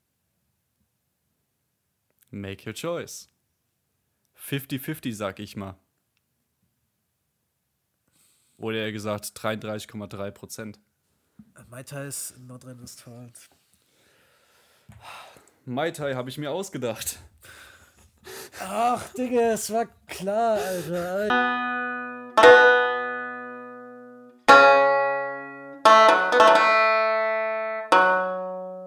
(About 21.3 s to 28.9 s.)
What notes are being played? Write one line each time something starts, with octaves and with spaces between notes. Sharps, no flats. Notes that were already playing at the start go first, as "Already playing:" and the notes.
Already playing: B2 B3
A3
B2 B3
C#3 C#4
A3
F#3
B3
A3
F#3
A3
F#3